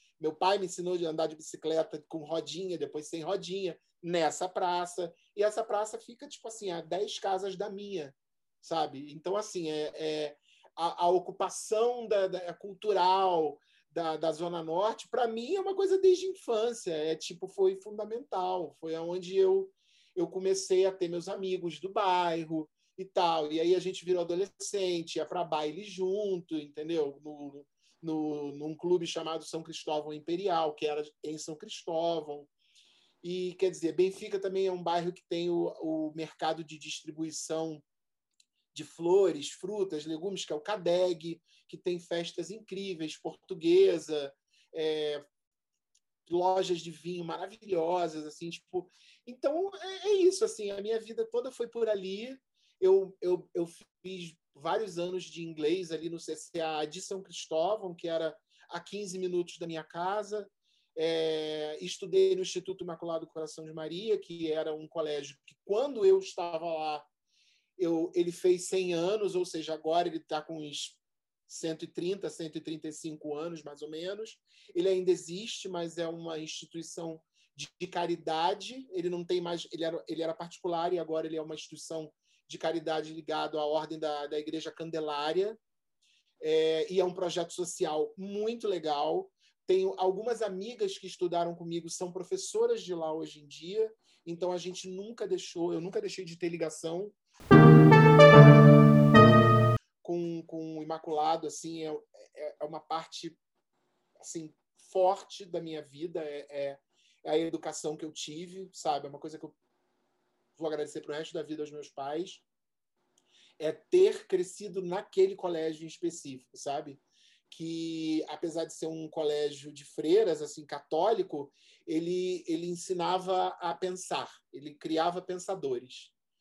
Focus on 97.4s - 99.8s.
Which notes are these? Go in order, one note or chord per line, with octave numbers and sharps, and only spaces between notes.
C3 D#3 A#3 G4
A4
D5
D3 A3
A#2 A3 D#5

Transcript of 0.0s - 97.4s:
meu pai me ensinou a andar de bicicleta com rodinha, depois sem rodinha nessa praça. E essa praça fica, tipo assim, a 10 casas da minha, sabe? Então, assim, é, é a, a, ocupação da, da cultural da, da Zona Norte, para mim, é uma coisa desde infância. É tipo, foi fundamental. Foi onde eu, eu comecei a ter meus amigos do bairro e tal. E aí a gente virou adolescente, ia para baile junto, entendeu? No, no, num clube chamado São Cristóvão Imperial, que era em São Cristóvão. E quer dizer, Benfica também é um bairro que tem o, o mercado de distribuição de flores, frutas, legumes, que é o Cadeg, que tem festas incríveis, portuguesa, é, lojas de vinho maravilhosas, assim, tipo. Então é, é, isso, assim, a minha vida toda foi por ali. Eu, eu, eu fiz vários anos de inglês ali no CCA de São Cristóvão, que era a 15 minutos da minha casa. É, estudei no Instituto Imaculado Coração de Maria, que era um colégio que, quando eu estava lá, eu, ele fez 100 anos, ou seja, agora ele está com uns 130, 135 anos, mais ou menos. Ele ainda existe, mas é uma instituição de, de caridade. Ele não tem mais, ele era, ele era particular e agora ele é uma instituição de caridade ligado à ordem da, da Igreja Candelária. É, e é um projeto social muito legal. Tenho algumas amigas que estudaram comigo, são professoras de lá hoje em dia, então a gente nunca deixou, eu nunca deixei de ter ligação